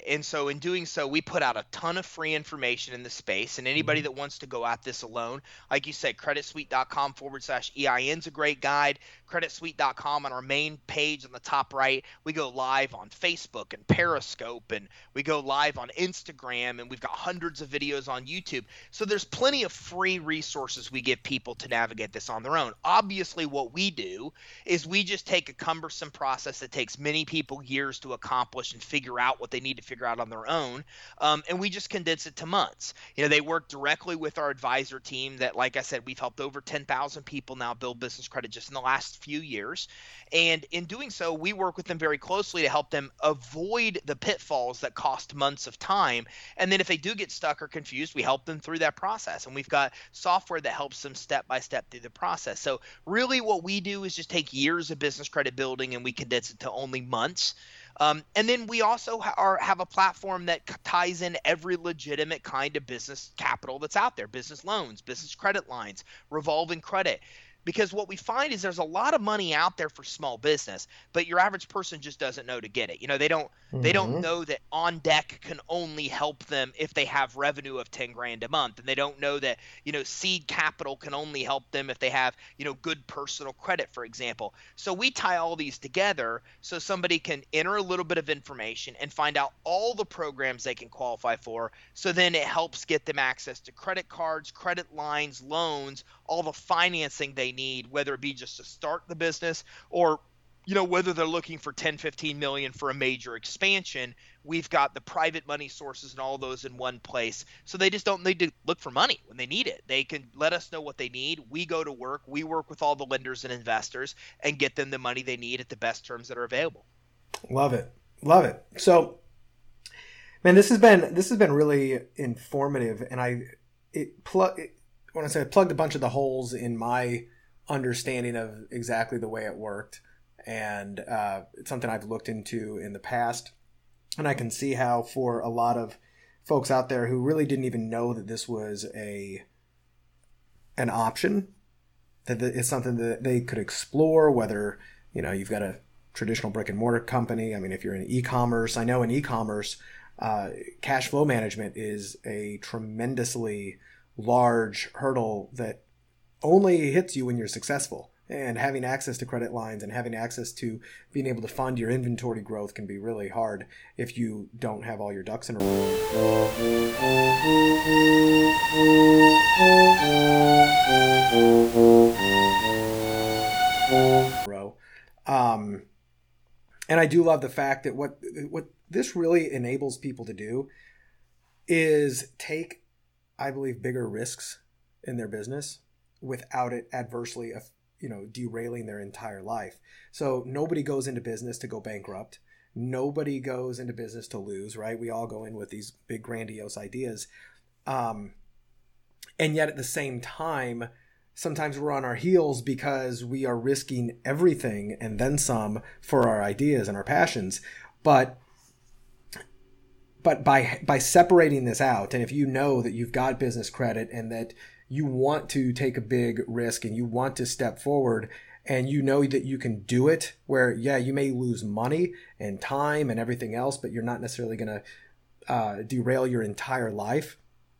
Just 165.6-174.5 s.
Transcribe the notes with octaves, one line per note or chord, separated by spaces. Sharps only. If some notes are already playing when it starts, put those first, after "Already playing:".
Already playing: G2
A4
A2 C5
A#2 D5
C3 A5
D#3 A#5
D#3 A#5
A#5
D#3
A#5
F#3 A5
D3 G5
F#5
C3 G5
A#2
A#2
G2 A#5
A2
F#5
C3